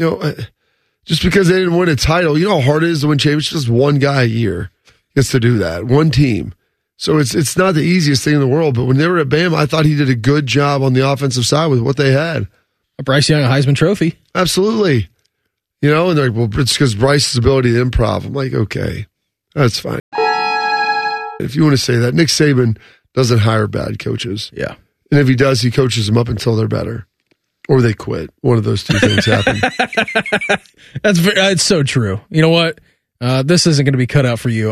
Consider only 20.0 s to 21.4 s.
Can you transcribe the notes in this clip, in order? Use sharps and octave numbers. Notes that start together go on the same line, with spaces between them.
A4 F#5 G#5 A#5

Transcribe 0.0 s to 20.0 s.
You know, just because they didn't win a title, you know how hard it is to win championships. Just one guy a year gets to do that, one team. So it's it's not the easiest thing in the world. But when they were at Bama, I thought he did a good job on the offensive side with what they had. A Bryce Young, a Heisman Trophy. Absolutely. You know, and they're like, well, it's because Bryce's ability to improv. I'm like, okay, that's fine.